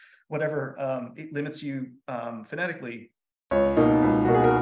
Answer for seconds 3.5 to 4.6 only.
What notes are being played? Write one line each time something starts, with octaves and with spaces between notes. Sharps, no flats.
C#2 C#5
B2 A#3 D#4
C#2
B2 A#3 D#4 F#4
G#4
A#4